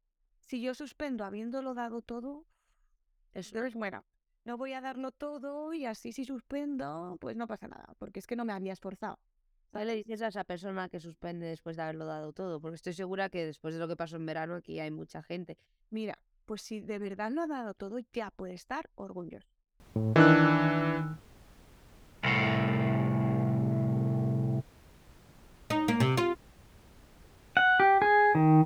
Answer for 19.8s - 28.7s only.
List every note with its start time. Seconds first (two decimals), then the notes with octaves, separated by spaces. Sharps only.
19.96 A2
20.16 D#3 E3 D4 E6 F#6
22.23 C2 A2
25.70 D#4
25.88 A#3
26.00 C3
26.17 F4
27.57 F#5
27.80 G4
28.02 G#4
28.35 D#3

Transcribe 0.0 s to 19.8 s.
Si yo suspendo habiéndolo dado todo, Eso. entonces, bueno, no voy a darlo todo y así si suspendo, pues no pasa nada, porque es que no me había esforzado. ¿Qué le dices a esa persona que suspende después de haberlo dado todo? Porque estoy segura que después de lo que pasó en verano aquí hay mucha gente. Mira, pues si de verdad lo ha dado todo, ya puede estar orgulloso.